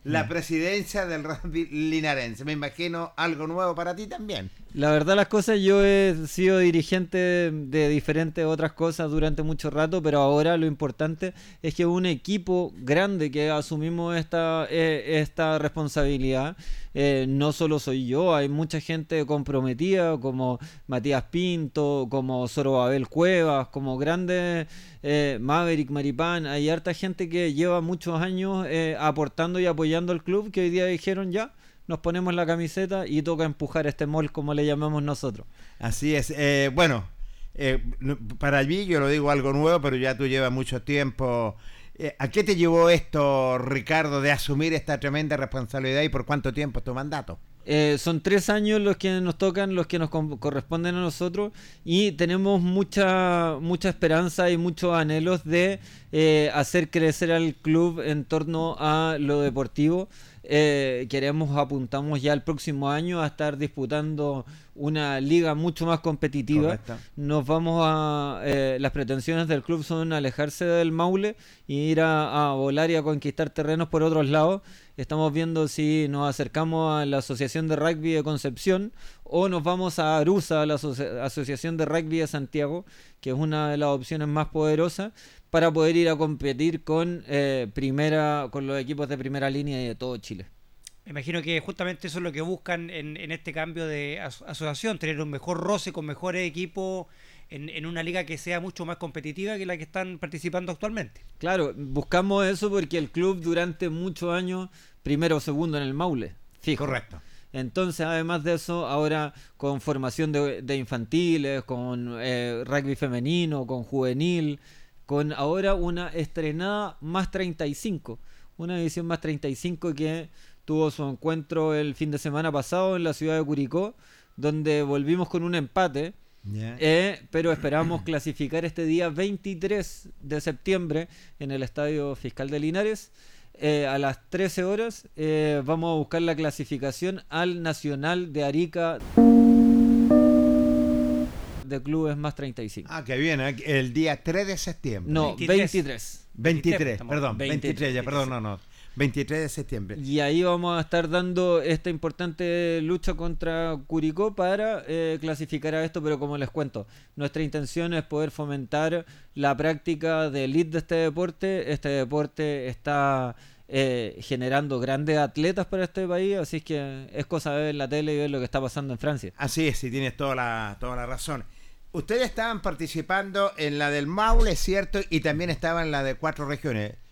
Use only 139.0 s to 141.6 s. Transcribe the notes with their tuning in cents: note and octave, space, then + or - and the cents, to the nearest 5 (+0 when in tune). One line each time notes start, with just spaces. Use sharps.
A#3 +0 C#4 +20
B3 +0 D#4 -15 D5 +30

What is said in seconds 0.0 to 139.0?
la mm. presidencia del rugby linarense. Me imagino algo nuevo para ti también. La verdad las cosas, yo he sido dirigente de diferentes otras cosas durante mucho rato, pero ahora lo importante es que un equipo grande que asumimos esta, eh, esta responsabilidad, eh, no solo soy yo, hay mucha gente comprometida como Matías Pinto, como Zorobabel Cuevas, como grandes eh, Maverick, Maripán, hay harta gente que lleva muchos años eh, aportando y apoyando al club que hoy día dijeron ya, nos ponemos la camiseta y toca empujar este mall como le llamamos nosotros. Así es, eh, bueno, para mí yo lo digo algo nuevo, pero ya tú llevas mucho tiempo. ¿A qué te llevó esto, Ricardo, de asumir esta tremenda responsabilidad y por cuánto tiempo tu mandato? Eh, son tres años los que nos tocan, los que nos corresponden a nosotros y tenemos mucha, mucha esperanza y muchos anhelos de eh, hacer crecer al club en torno a lo deportivo. Eh, queremos, apuntamos ya el próximo año a estar disputando una liga mucho más competitiva. Nos vamos a. Eh, las pretensiones del club son alejarse del Maule y ir a, volar y a conquistar terrenos por otros lados. Estamos viendo si nos acercamos a la Asociación de Rugby de Concepción o nos vamos a Arusa, a la Asociación de Rugby de Santiago, que es una de las opciones más poderosas para poder ir a competir con eh, primera con los equipos de primera línea de todo Chile. Me imagino que justamente eso es lo que buscan en, este cambio de asociación, tener un mejor roce con mejores equipos en, una liga que sea mucho más competitiva que la que están participando actualmente. Claro, buscamos eso porque el club durante muchos años, primero o segundo en el Maule. Fijo. Correcto. Entonces, además de eso, ahora con formación de, infantiles, con eh, rugby femenino, con juvenil, con ahora una estrenada más 35, una edición más 35 que tuvo su encuentro el fin de semana pasado en la ciudad de Curicó, donde volvimos con un empate. Eh, pero esperamos clasificar este día 23 de septiembre en el Estadio Fiscal de Linares. Eh, a las 13 horas eh, vamos a buscar la clasificación al Nacional de Arica